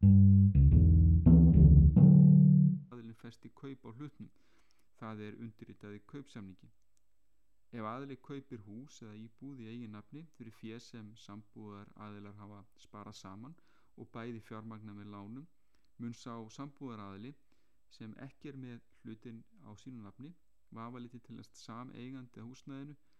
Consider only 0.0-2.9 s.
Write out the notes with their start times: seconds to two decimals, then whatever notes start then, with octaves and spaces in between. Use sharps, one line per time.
0.03 G2
0.55 C#2
0.71 B1 E2
1.26 D2 E3 B3 C4
1.53 E1 C#2 D3 E3
1.96 B2 D3 F#3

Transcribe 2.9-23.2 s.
aðilin festi kaup á hlutnum, það er undirritaði kaupsamningin. Ef aðili kaupir hús eða íbúð í eigin nafni fyrir fér sem sambúðar aðilar hafa sparað saman og bæði fjármagna með lánum, mun sá sambúðar aðili sem ekki er með hlutin á sínu nafni, vafa liti til að sam eigandi að húsnæðinu